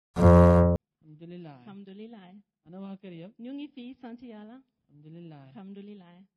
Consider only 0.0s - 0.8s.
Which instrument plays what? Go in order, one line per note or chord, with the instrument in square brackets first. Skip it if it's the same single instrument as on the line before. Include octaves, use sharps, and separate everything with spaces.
[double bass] F2